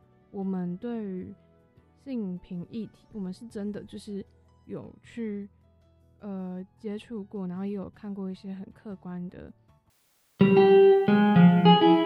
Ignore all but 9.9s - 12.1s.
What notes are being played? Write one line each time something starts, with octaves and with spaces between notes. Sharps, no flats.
G3
G4
G#3
F3
G#4
E4